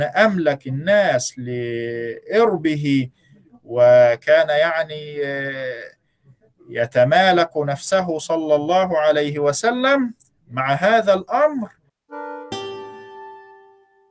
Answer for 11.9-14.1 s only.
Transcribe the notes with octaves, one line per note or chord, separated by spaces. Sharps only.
D4 A#4 B4
G4 A5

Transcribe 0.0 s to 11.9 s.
أملك الناس لإربه وكان يعني يتمالك نفسه صلى الله عليه وسلم مع هذا الأمر